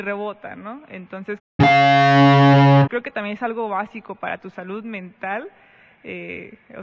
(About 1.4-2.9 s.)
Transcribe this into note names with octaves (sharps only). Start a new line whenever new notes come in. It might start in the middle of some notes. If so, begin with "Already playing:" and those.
C#3 F5